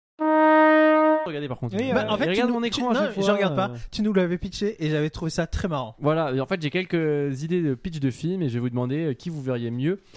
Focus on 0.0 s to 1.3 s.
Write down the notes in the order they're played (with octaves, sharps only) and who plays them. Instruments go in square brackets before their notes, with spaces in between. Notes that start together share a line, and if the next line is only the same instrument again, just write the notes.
[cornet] D#4